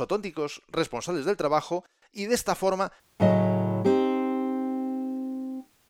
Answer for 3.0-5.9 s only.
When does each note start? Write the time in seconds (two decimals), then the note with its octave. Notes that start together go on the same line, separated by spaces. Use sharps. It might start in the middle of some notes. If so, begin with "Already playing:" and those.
3.20 A2 C#3 F#3 A3 E4 D#5
3.85 C4 D#4 G4